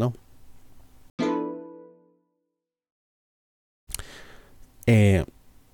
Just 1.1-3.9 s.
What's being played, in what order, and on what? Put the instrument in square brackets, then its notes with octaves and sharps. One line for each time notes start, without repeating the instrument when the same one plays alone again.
[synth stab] F3 B3 D4 E4 A4 B4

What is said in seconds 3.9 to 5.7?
Eh,